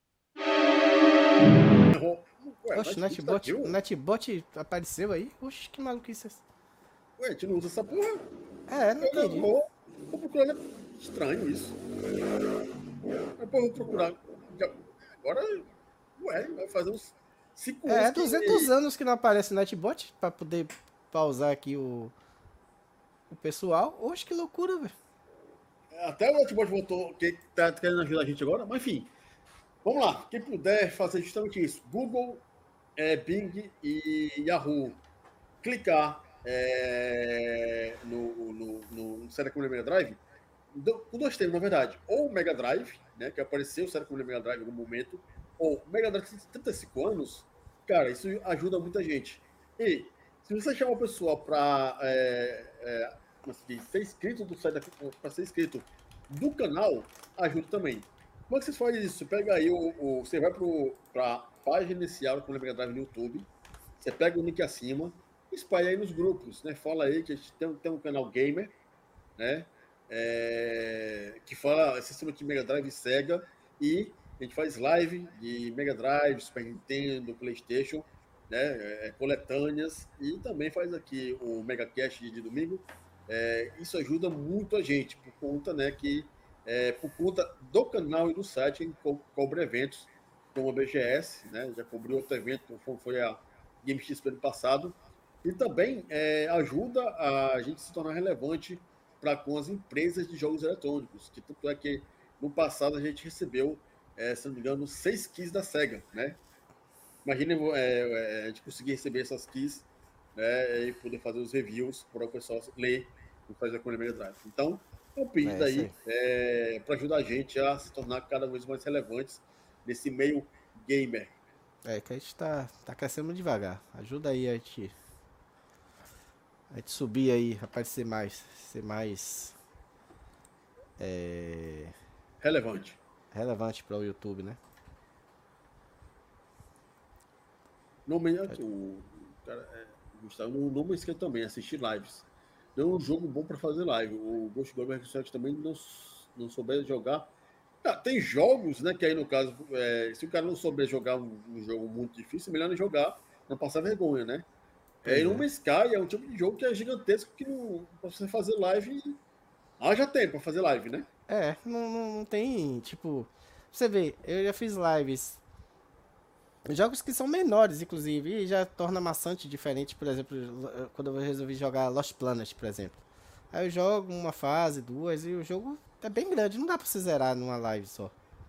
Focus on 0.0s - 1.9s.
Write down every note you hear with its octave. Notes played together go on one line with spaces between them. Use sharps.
D4 D#4 G4 C#5 D#5 E5
G2 B2 D3 E3 G3 G#3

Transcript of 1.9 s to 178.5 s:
Ué, Oxe, Netbot, Netbot apareceu aí? Oxe, que maluquice é Ué, a gente não usa essa porra? É, não entendi. Vou, vou procurar, né? estranho isso. Depois eu vou procurar. Agora, ué, vai fazer uns 5 anos. É, 200 que... anos que não aparece Netbot pra poder pausar aqui o, o pessoal. Oxe, que loucura, velho. Até o Netbot voltou, que tá querendo ajudar a gente agora, mas enfim. Vamos lá, quem puder fazer justamente isso. Google, é, Bing e Yahoo. Clicar é, no, no, no, Série Mega Drive, com dois termos, na verdade. Ou Mega Drive, né, que apareceu o Série Mega Drive em algum momento, ou Mega Drive de 35 anos, cara, isso ajuda muita gente. E se você chamar o pessoal para é, é, ser inscrito do site, para ser inscrito do canal, ajuda também. Como é que você faz isso? Você pega aí o. o você vai para a página inicial do Mega Drive no YouTube, você pega o link acima, espalha aí nos grupos, né? Fala aí que a gente tem, tem um canal gamer, né? É, que fala sistema de Mega Drive Sega, e a gente faz live de Mega Drive, Super Nintendo, PlayStation, né? É, coletâneas, e também faz aqui o Mega Cash de domingo. É, isso ajuda muito a gente, por conta né, que é, por conta do canal e do site, em co cobra eventos como a BGS, né? já cobriu outro evento, como foi a Game X ano passado, e também é, ajuda a gente se tornar relevante para com as empresas de jogos eletrônicos, que tanto é que no passado a gente recebeu, é, se não me engano, seis keys da SEGA, né? Imagina é, é, a gente conseguir receber essas keys né, e poder fazer os reviews para o pessoal ler e fazer a Mega Drive. Então, um pedido é, aí é, para ajudar a gente a se tornar cada vez mais relevantes nesse meio gamer. É que a gente tá, tá crescendo devagar. Ajuda aí a gente. A gente subir aí, aparecer mais. Ser mais. É... Relevante. Relevante para o YouTube, né? Não, o cara, é, Gustavo, não, não esquece também assistir lives é um jogo bom para fazer live. O Ghost Goblin Resurrect também não, não souber jogar. Ah, tem jogos, né? Que aí no caso, é, se o cara não souber jogar um, um, jogo muito difícil, é melhor não jogar não passar vergonha, né? É, e no Sky é um tipo de jogo que é gigantesco que não, pra você fazer live haja tempo pra fazer live, né? É, não, não, não tem, tipo. Você vê, eu já fiz lives. Jogos que são menores, inclusive, e já torna maçante diferente, por exemplo, quando eu resolvi jogar Lost Planet, por exemplo. Aí eu jogo uma fase, duas, e o jogo é bem grande, não dá pra você zerar numa live só.